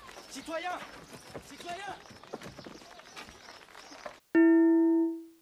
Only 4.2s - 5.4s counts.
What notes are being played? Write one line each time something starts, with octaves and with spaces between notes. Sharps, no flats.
E4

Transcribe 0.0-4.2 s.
citoyens, citoyens